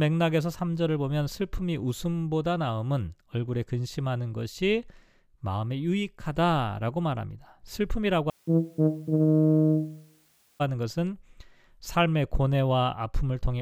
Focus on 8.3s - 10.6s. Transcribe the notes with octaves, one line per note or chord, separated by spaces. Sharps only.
E3
D#3
D#3